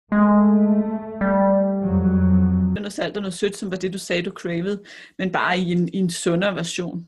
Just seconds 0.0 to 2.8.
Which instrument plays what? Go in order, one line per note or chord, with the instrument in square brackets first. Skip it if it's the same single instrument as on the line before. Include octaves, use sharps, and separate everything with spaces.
[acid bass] G#3 [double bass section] A3
[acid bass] G3
[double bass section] F2 F#3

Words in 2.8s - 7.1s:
og noget salt og noget sødt, som var det, du sagde, du cravede, men bare i en, i en sundere version.